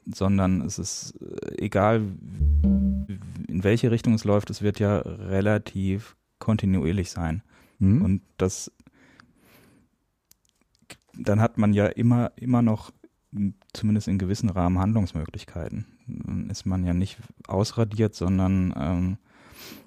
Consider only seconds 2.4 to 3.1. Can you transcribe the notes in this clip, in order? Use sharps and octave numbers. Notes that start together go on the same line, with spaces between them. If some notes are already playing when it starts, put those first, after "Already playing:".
Already playing: D2 D3
G3